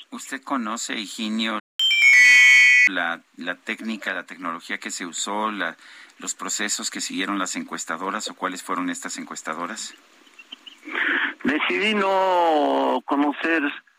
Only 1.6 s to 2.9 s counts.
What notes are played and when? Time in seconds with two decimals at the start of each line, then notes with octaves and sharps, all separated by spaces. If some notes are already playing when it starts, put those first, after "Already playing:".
1.79 G7
1.91 D7
2.02 C#7
2.13 B6
2.25 D#7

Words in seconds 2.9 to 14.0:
la, la técnica, la tecnología que se usó, la, los procesos que siguieron las encuestadoras o cuáles fueron estas encuestadoras? Decidí no conocer